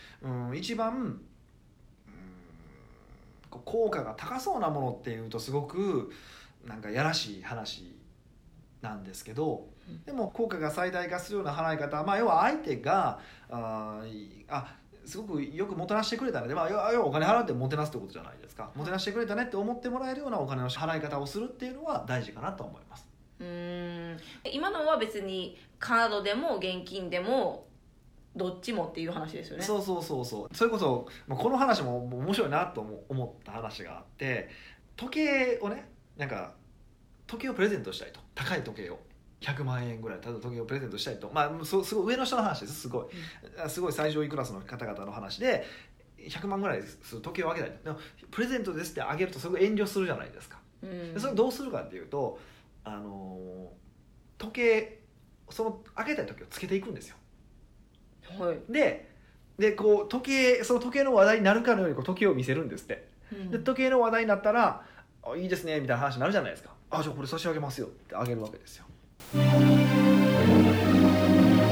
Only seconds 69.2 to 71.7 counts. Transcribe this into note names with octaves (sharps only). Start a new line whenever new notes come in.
C3 G3 D4 D5
C3 G3 D4 C5
G2 F#3 A#3 D#4 A4
G2 F#3 C4 D#4 D#5
A2 F#3 C4 D#4